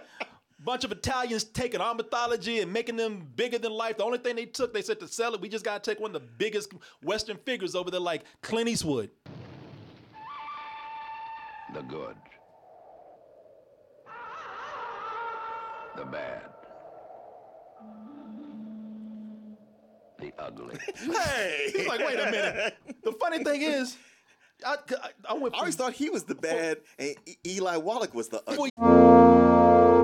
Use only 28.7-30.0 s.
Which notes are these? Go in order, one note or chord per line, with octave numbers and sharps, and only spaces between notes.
F2 A#3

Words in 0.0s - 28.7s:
bunch of Italians taking our mythology and making them bigger than life. The only thing they took, they said to sell it, we just gotta take one of the biggest Western figures over there, like Clint Eastwood. The good. The bad. The ugly. Hey, he's like, wait a minute. The funny thing is, I, I, I went. I always thought he was the bad, and Eli Wallach was the ugly.